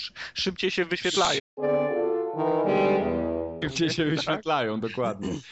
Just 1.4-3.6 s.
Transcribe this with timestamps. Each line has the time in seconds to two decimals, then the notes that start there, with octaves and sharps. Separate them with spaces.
1.59 D3 B3 C4 G#4 D5
1.91 F4 F#4 A4
2.34 D#3 E3
2.64 B2 D3 D#3 G3 G#3
2.99 E2